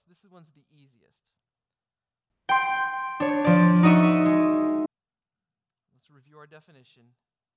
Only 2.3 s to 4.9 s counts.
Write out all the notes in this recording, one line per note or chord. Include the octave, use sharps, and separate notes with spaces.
G5 C6
D4 C#5
F3 D5
D#4 F#4 D#5 E5 C#6
G#3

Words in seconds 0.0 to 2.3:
This is one's the easiest.